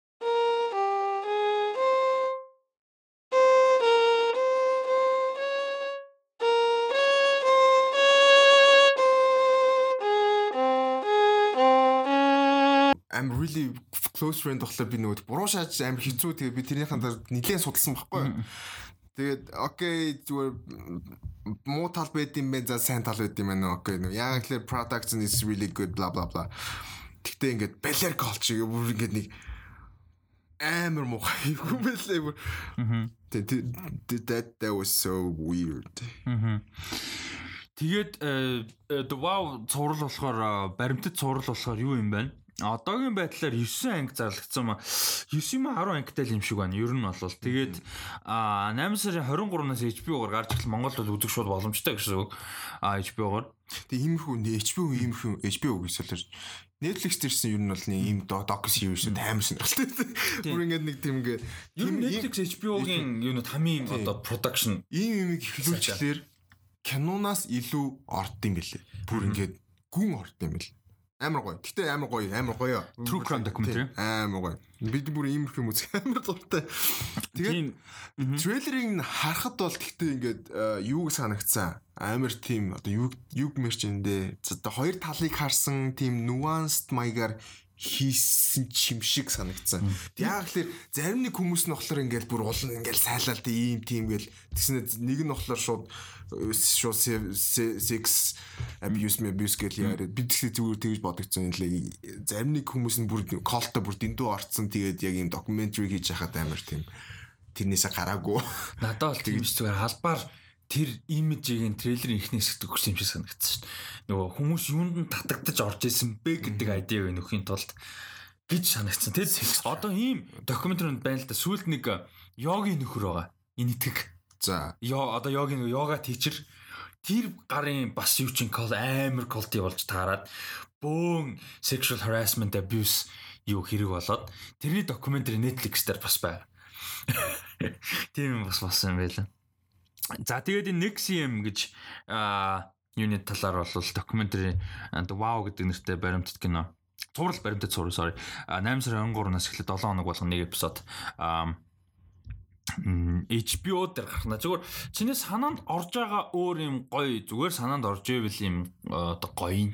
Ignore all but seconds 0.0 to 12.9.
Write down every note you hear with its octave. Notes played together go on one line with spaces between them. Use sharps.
A#4
G4
G#4
C5
C5
A#4
C5
C5
C#5
A#4
C#5
C5
C#5
C5
G#4
C4
G#4
C4
C#4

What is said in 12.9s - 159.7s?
I'm really close friend болохоор би нөгөө буруу шааж амар хэцүү тэгээ би тэрнийхэн дээр нэлээд судалсан байхгүй? Тэгээд окей зүгээр муу тал байд юм бэ за сайн тал байд юм байна окей яг л products is really good bla bla bla. Гэхдээ ингээд балер колч бүр ингээд нэг амар муухай юм байлээ бүр. That that was so weird. Тэгээд the wow цуврал болохоор баримтат цуврал болохоор юу юм бэ? Одоогийн байдлаар 9 анги зарлагдсан ма 9 юм 10 ангитай л юм шиг байна. Ер нь бол тэгээд 8 сарын 23-наас HBO-гоор гарч ирэл Монголд бол үзэх шууд боломжтой гэсэн үг. А HBO-гоор. Тэг иймэрхүү HBO иймэрхүү гэсэн л Netflix дээрсэн ер нь бол нэг ийм док series амар сонирхолтой. Бүр ингээд нэг тийм ингээ ер нь Netflix HBO-гийн юу нэг хамгийн одоо production ийм юм ихлүүлчлэр кинонаас илүү орд юм бэлээ. Бүр ингээд гүн орд юм бэл. Амар гоё. Гэтэ амар гоё, амар гоё. True crime documentary. Амар гоё. Бид бүр ийм их юм үзэх амар дуртай. Тэгээд трейлерыг харахад бол гэтээ ингээд юуг санагцсан. Амар тийм одоо юг юг мерчэндээ одоо хоёр талыг харсан тийм nuanced маягаар хийсэн чим шиг санагдсан. Яг л зарим нэг хүмүүс нь болохоор ингээл бүр улан ингээл сайлал тийм тийм гэл тэгснэ нэг нь болохоор шууд шууд sex abuse abuse гэл яриад бид тэгсээ зүгээр тэгж бодогдсон юм лээ. Зарим нэг хүмүүс нь бүр колтой бүр дэндүү орцсон тэгээд яг юм documentary хийж яхад амар тийм тэрнээсээ гараагүй. Надад бол тийм зүгээр халбаар тэр имижийн трейлерын ихний хэсэгт өгсөн юм шиг санагдсан шүү дээ. Нөгөө хүмүүс юунд нь татагдаж орж исэн бэ гэдэг айдиаг нөхийн тулд гэж санагдсан. Тэр одоо ийм докюментариуд байна л да. Сүүлд нэг йогийн нөхөр байгаа. Инэтгэг. За. Йо одоо йогийн йога тичер тэр гарын бас юу чин кол амар колти болж таарад бөөн sexual harassment abuse юу хэрэг болоод тэрний докюментари Netflix дээр бас байна. Тийм бас болсон юм байлаа. За тэгээд энэ Nexium гэж юуны талаар бол and wow гэдэг нэртэй баримтат кино. Цуврал баримтат цуврал sorry. 8 сарын 23-наас эхлээд 7 хоног болгон нэг эпизод HBO дээр гарна. Зүгээр чиний санаанд орж байгаа өөр юм гоё зүгээр санаанд орж ивэл юм одоо гоё юм